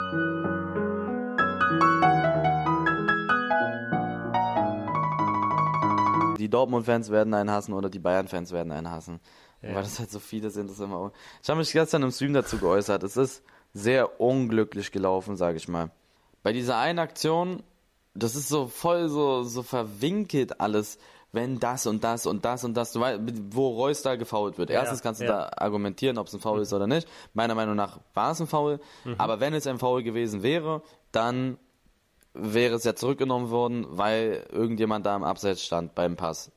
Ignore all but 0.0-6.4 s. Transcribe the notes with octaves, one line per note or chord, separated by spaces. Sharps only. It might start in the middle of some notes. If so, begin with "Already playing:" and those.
Already playing: F#2 D#6 F#6
E3
F#2
G#3
B3
F#2 E6 G#6
D#6 F#6
E3
C#6 E6
D#2 F#5
E5
D#2
F#5
E3 B5 D#6
E6 G#6
G#3
E6 G#6
B3 D#6 F#6
E5 G#5
A#2
A#1 F#5
A#2
F#5 A#5
G#2 E5 G#5
G#1 B5
C#6
B5
C#6
G#2 B5
C#6
B5
C#6
G#1 B5
C#6
B5
C#6
G#2 B5
C#6
B5
C#6
E3 B5
C#6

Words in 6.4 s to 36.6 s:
Die Dortmund-Fans werden einen hassen oder die Bayern-Fans werden einen hassen. Ja. Weil das halt so viele sind, das immer. Ich habe mich gestern im Stream dazu geäußert. Es ist sehr unglücklich gelaufen, sage ich mal. Bei dieser einen Aktion, das ist so voll so so verwinkelt alles, wenn das und das und das und das, du weißt, wo Reus da gefoult wird. Ja, Erstens kannst du ja. da argumentieren, ob es ein Foul ist oder nicht. Meiner Meinung nach war es ein Foul, aber wenn es ein Foul gewesen wäre, dann wäre es ja zurückgenommen worden, weil irgendjemand da im Abseits stand beim Pass.